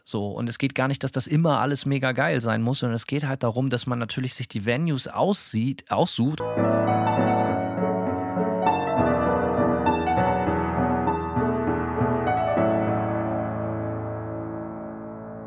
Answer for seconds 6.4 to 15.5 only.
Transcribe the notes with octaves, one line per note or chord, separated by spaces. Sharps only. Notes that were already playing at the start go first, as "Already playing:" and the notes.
Already playing: A1 B4
A2 F#3 B3 D5
E5
D5
A1 F#5
A5
A2 F#3 B3
F#5
F#2
F#3 A3
F#2
F#3 A3
F#5
F#1 A5
E5
E2 B2 B3
D5
D5
F#1 B4
E2 B2 B3 D5
E2 A5
F#5
B2 F#3 B3
A5
E2
B2 F#3 B3
E2 A5
B2 A3
E2
B2 A3
A1 F#5
E5
D5
A2 F#3 E5
A1